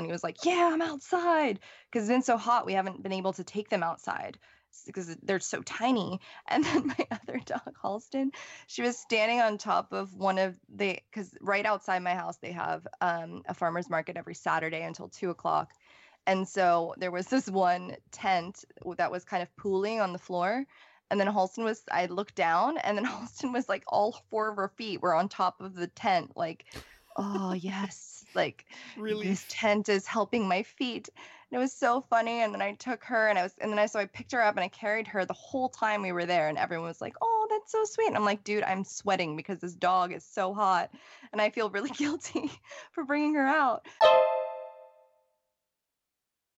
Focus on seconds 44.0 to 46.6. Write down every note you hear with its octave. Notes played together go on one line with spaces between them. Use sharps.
C5 D#5 E5 A5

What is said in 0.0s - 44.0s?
and he was like, "Yeah, I'm outside," because it's been so hot, we haven't been able to take them outside because they're so tiny. And then my other dog, Halston, she was standing on top of one of the because right outside my house they have um, a farmers market every Saturday until two o'clock, and so there was this one tent that was kind of pooling on the floor. And then Halston was, I looked down, and then Halston was like, all four of her feet were on top of the tent. Like, oh, yes. Like, Really? this tent is helping my feet. And it was so funny. And then I took her, and I was, and then I, so I picked her up and I carried her the whole time we were there. And everyone was like, oh, that's so sweet. And I'm like, dude, I'm sweating because this dog is so hot. And I feel really guilty for bringing her out.